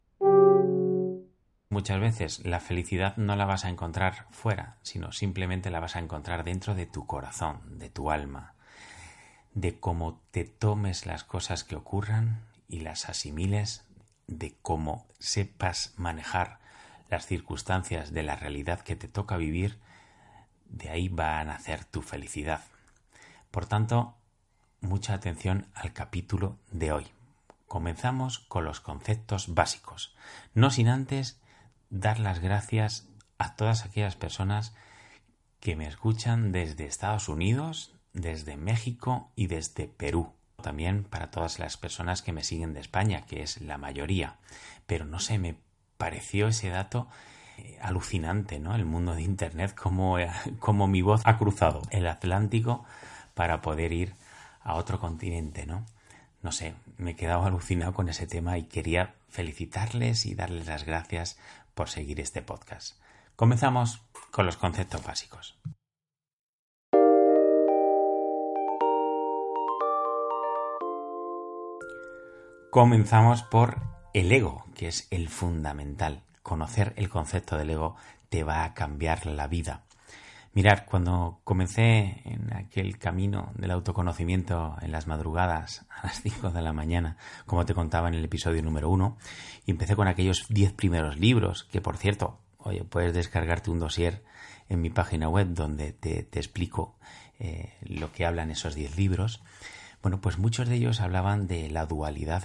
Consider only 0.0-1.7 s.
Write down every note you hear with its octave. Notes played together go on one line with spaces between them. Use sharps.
C#3 F#3 G4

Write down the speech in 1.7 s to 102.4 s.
muchas veces, la felicidad no la vas a encontrar fuera, sino simplemente la vas a encontrar dentro de tu corazón, de tu alma, de cómo te tomes las cosas que ocurran y las asimiles, de cómo sepas manejar las circunstancias de la realidad que te toca vivir de ahí va a nacer tu felicidad. Por tanto, mucha atención al capítulo de hoy. Comenzamos con los conceptos básicos, no sin antes dar las gracias a todas aquellas personas que me escuchan desde Estados Unidos, desde México y desde Perú. También para todas las personas que me siguen de España, que es la mayoría. Pero no sé, me pareció ese dato alucinante, ¿no? El mundo de Internet, como, como mi voz ha cruzado el Atlántico para poder ir a otro continente, ¿no? No sé, me he quedado alucinado con ese tema y quería felicitarles y darles las gracias por seguir este podcast. Comenzamos con los conceptos básicos. Comenzamos por el ego, que es el fundamental conocer el concepto del ego te va a cambiar la vida. Mirar, cuando comencé en aquel camino del autoconocimiento en las madrugadas a las 5 de la mañana, como te contaba en el episodio número 1, y empecé con aquellos 10 primeros libros, que por cierto, oye, puedes descargarte un dossier en mi página web donde te, explico eh, lo que hablan esos 10 libros. Bueno, pues muchos de ellos hablaban de la dualidad